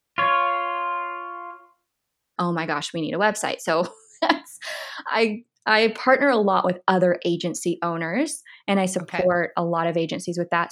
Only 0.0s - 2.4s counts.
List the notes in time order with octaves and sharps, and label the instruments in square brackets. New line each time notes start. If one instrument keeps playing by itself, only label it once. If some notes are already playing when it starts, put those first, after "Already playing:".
[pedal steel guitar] F4 C#5